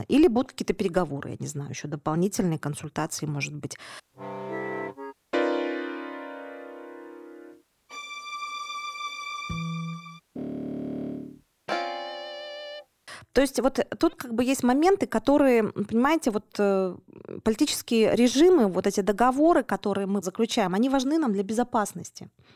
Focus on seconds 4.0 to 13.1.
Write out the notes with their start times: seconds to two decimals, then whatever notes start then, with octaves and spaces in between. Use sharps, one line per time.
4.16 G2 C3
4.49 E4 A4 F5
4.97 C#4 G#4 A#5
5.33 C#4 D#4 F4 A#4 B4 D5
7.91 D6
9.50 E3
10.35 D1
11.69 C4 C#4 F4 D5